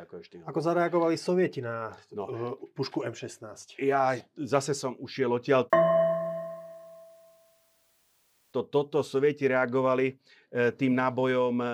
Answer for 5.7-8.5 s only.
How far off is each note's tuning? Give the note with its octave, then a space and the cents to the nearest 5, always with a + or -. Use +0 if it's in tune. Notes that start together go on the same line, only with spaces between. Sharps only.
E5 +0 C6 +15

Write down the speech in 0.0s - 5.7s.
ako ešte. Ako zareagovali sovieti na no. Uh, pušku M16? Ja zase som ušiel odtiaľ.